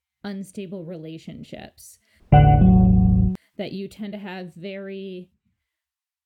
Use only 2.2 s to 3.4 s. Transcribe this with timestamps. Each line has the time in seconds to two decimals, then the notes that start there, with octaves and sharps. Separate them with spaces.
2.32 E1 A1 D3 F#5
2.61 F#3